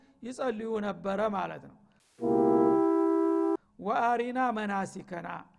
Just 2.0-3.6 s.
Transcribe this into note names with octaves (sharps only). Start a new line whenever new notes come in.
C#2 B2 A#3 E4 G4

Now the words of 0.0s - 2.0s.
ይጸልዩ ነበረ ማለት ነው።